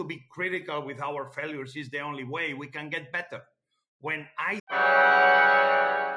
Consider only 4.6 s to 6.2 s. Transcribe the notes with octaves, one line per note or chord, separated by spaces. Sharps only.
C#3 E3 F#3 G3 C#5 F#5